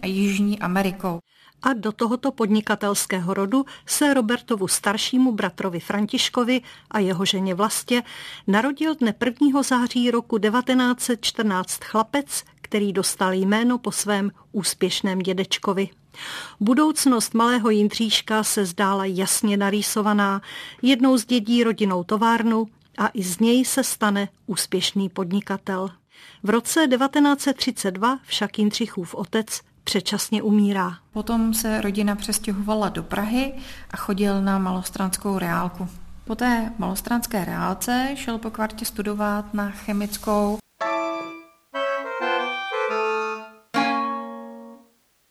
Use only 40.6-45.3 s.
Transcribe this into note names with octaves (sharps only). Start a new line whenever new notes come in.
E4 C#5 E5 A5 D6
C#4 C#5 E5 B5 G6
A#4 C5
B3 F4 C5 G5 A5
G5 D6
A4 B4 C5 D6
A3 A4 D#6 F6
A#3 C#4 G#5